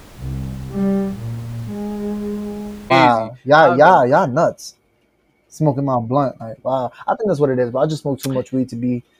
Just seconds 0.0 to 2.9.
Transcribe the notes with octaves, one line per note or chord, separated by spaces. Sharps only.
C2
G3
A#2
G#3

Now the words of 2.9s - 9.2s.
wow, I'll y'all, y'all nuts. Smoking my blunt, like, wow. I think that's what it is. But I just smoke too much weed to be